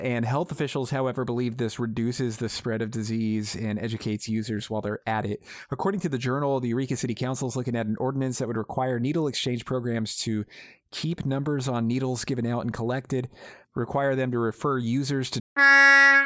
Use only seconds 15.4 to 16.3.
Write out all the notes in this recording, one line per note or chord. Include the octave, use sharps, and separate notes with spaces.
C#4